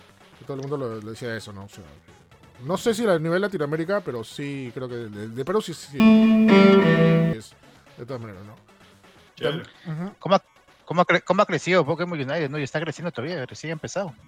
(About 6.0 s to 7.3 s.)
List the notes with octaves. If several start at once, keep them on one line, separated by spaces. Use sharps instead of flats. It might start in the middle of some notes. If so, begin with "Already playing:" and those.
Already playing: A3
G3
E3